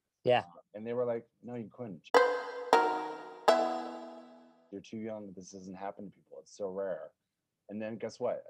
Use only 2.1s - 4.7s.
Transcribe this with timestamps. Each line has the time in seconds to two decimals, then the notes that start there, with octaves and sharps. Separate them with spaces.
2.14 B4 C5
2.73 D#3 F#3 A#4
3.48 E3 B3 E5